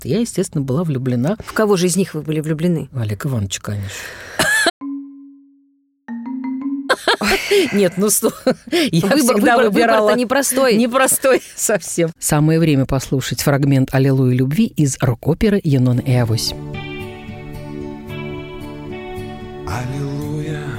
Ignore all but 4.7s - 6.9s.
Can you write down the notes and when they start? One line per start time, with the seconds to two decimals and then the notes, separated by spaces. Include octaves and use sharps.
4.81 C#4
6.08 A#3
6.26 C4
6.44 C4
6.62 C#4